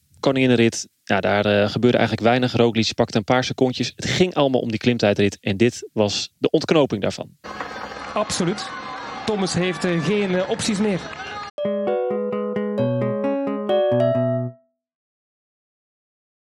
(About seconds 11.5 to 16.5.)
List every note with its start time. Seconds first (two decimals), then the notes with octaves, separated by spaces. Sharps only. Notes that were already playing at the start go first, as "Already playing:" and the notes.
11.58 D5
11.65 G#3
11.87 F#4 B4
12.10 G#3
12.32 G#3
12.56 G#3
12.78 B2 C#5
13.02 G#3
13.24 C#4
13.47 G#3
13.69 F#4 D5
13.92 B2
14.00 E5
14.15 B2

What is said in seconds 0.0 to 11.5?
koninginrit, ja, daar uh, gebeurde eigenlijk weinig. Roglic pakte een paar secondjes. Het ging allemaal om die klimtijdrit. En dit was de ontknoping daarvan. Absoluut. Thomas heeft geen opties meer.